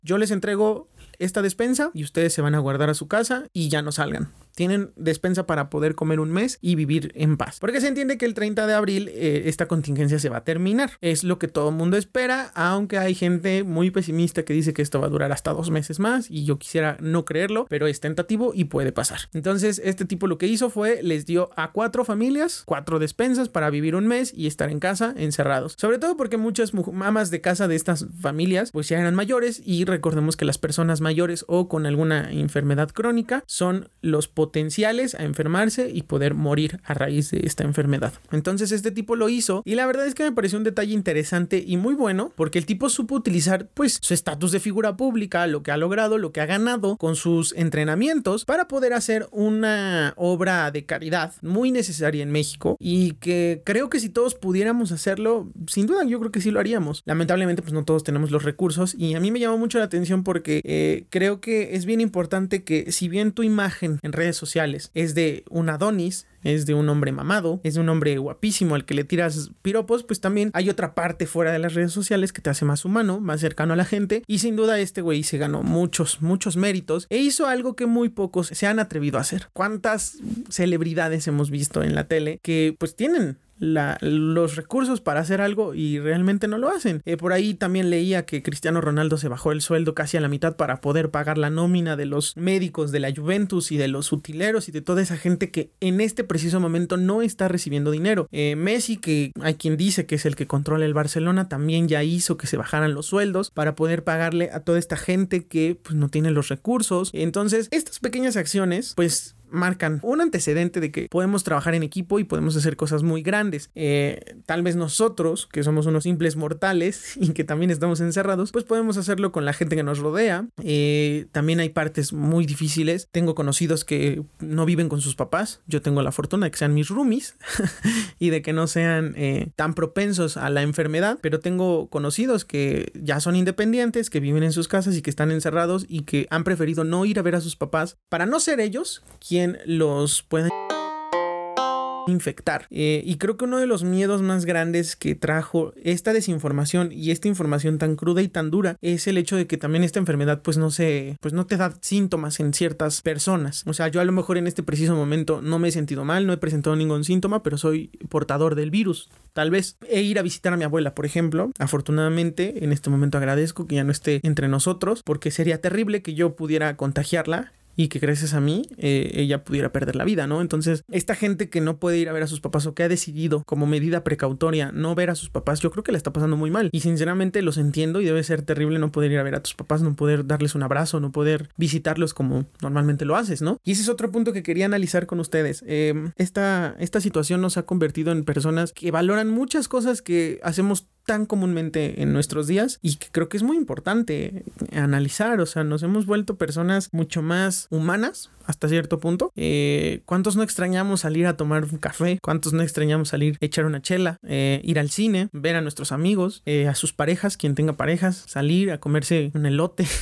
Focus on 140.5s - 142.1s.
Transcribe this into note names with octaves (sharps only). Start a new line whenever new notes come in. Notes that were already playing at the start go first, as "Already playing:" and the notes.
Already playing: G3 A4
D#4
F3
C4